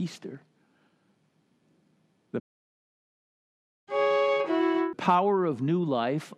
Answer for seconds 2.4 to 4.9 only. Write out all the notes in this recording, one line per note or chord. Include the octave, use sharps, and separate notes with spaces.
G#4 C#5
E4 F#4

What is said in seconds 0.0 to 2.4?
Easter. The